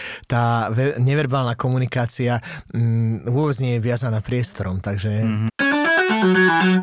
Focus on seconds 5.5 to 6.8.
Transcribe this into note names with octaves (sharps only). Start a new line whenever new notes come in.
C#4
D4
E4
F#4
A3
F#3
F#3
E3
F#3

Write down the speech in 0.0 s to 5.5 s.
tá neverbálna komunikácia m, mm, vôbec nie je viazaná priestorom, takže, mm-hmm.